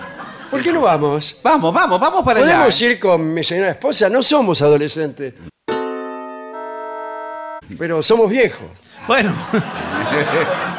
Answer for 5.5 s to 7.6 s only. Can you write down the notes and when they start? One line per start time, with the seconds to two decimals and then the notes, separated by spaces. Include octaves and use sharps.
5.68 C4 F#4 A4 D#5
6.53 D#4 E5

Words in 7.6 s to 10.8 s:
pero somos viejos. Bueno.